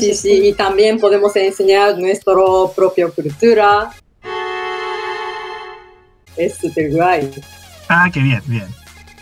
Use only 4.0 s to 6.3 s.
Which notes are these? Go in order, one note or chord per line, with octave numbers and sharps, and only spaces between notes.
F#4 G#4 A4 A5 C6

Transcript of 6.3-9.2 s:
Es súper guay. Ah, qué bien, bien.